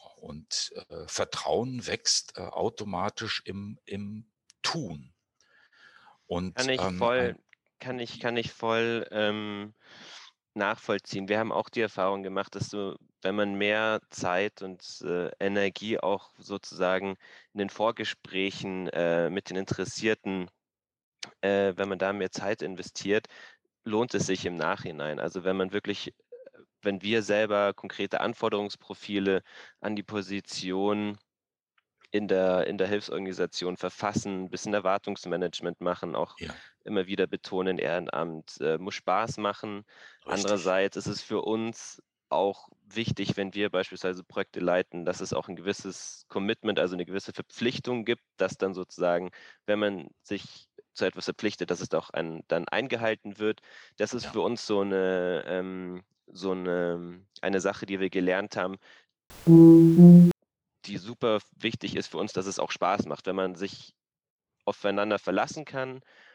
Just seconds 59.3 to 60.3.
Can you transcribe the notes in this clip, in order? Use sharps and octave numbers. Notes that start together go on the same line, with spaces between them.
E3
F3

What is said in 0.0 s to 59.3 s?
Und äh, Vertrauen wächst äh, automatisch im, im Tun. Und, kann ich ähm, voll, kann ich, kann ich voll ähm, nachvollziehen. Wir haben auch die Erfahrung gemacht, dass du, wenn man mehr Zeit und äh, Energie auch sozusagen in den Vorgesprächen äh, mit den Interessierten, äh, wenn man da mehr Zeit investiert, lohnt es sich im Nachhinein. Also wenn man wirklich wenn wir selber konkrete Anforderungsprofile an die Position in der, in der Hilfsorganisation verfassen, ein bisschen Erwartungsmanagement machen, auch ja. immer wieder betonen, Ehrenamt äh, muss Spaß machen. Richtig. Andererseits ist es für uns auch wichtig, wenn wir beispielsweise Projekte leiten, dass es auch ein gewisses Commitment, also eine gewisse Verpflichtung gibt, dass dann sozusagen, wenn man sich zu etwas verpflichtet, dass es auch ein, dann eingehalten wird. Das ist ja. für uns so eine, ähm, so eine, eine Sache, die wir gelernt haben,